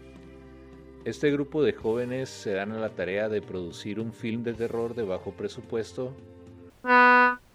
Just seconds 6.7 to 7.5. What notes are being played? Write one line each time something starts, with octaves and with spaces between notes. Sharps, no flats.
B3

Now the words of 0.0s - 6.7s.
este grupo de jóvenes se dan a la tarea de producir un film de terror de bajo presupuesto,